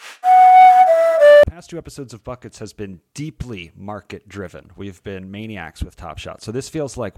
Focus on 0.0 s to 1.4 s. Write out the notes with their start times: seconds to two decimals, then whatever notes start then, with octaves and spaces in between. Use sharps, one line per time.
0.24 F#5
0.87 E5
1.20 D5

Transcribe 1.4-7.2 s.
past two episodes of Buckets has been deeply market driven. We've been maniacs with Top Shot. So this feels like